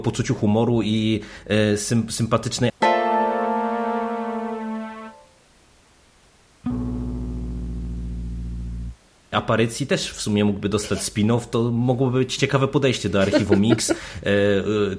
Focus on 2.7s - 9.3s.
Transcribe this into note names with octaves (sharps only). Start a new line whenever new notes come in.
A3 A#3 F4 A4 C5 D5 E5 A5
A#1 B3